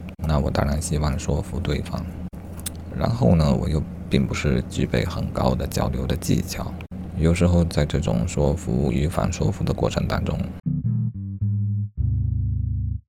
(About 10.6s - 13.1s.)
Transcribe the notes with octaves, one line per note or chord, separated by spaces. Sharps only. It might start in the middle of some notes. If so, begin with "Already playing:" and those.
D1 D3 F3 B3
A#2 D#3 F3 G#3
G2
G#2 G3
C#2 G2 B2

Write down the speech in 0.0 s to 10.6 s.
那我当然希望说服对方。然后呢，我又并不是具备很高的交流的技巧，有时候在这种说服与反说服的过程当中，